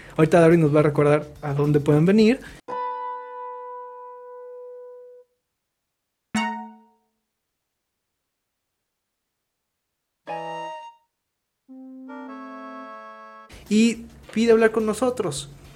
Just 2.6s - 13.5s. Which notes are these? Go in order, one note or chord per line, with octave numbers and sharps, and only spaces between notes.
B4 A5 B5
A3 F#5 A#5
E3 E4 D5 D#5 G#5 A#5
C4
D4 A#4
A3 C#5 E5